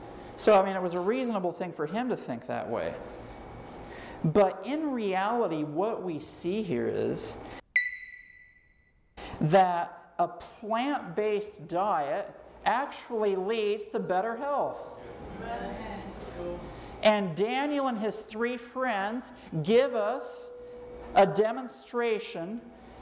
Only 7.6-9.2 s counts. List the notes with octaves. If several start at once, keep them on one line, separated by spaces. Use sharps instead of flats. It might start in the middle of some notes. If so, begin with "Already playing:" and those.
B6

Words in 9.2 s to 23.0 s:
that a plant based diet actually leads to better health. And Daniel and his three friends give us a demonstration